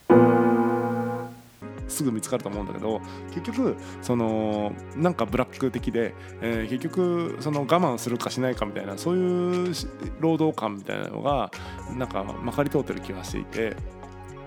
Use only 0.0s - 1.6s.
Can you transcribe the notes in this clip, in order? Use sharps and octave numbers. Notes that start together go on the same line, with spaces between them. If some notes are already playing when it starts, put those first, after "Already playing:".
A#2 F3 B3